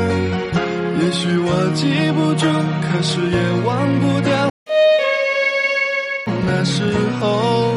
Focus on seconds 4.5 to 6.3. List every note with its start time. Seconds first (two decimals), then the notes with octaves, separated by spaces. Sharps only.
4.69 D#5
5.03 C#5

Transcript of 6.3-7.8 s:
那时候